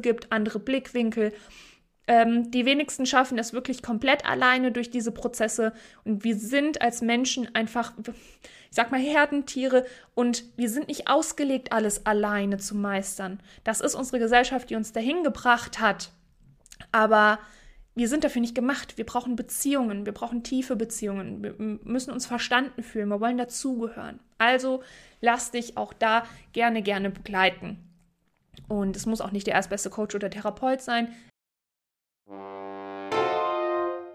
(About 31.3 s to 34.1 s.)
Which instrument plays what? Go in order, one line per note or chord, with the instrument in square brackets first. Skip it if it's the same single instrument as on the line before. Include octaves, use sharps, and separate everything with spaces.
[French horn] G2
[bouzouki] F4 C5 [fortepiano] F#4 A4 [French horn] D#5